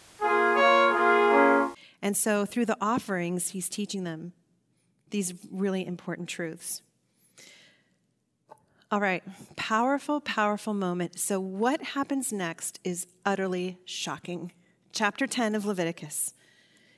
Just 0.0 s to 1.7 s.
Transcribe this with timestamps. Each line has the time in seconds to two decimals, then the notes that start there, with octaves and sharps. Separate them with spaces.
0.21 A#3 F4 G#4
0.56 A#3 F4 C#5
0.91 A#3 F4 G#4
1.27 A#3 C#4 F4